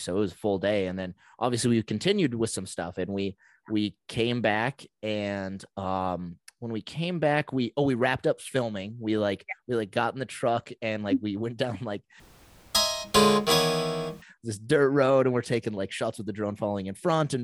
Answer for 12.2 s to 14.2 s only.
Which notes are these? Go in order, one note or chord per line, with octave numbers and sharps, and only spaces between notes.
D#5 E5 G#5 A#5 C6
D3 G#3 C#4 F4 B4
D#3 E3 B3 E4 C#5